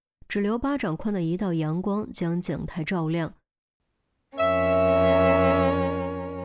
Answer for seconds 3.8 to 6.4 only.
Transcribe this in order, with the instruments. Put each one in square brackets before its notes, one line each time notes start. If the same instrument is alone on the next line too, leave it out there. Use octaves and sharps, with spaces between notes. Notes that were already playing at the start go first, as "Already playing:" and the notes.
[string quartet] F2 C#4 A#4 [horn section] E5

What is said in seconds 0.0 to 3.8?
只留巴掌宽的一道阳光将讲台照亮。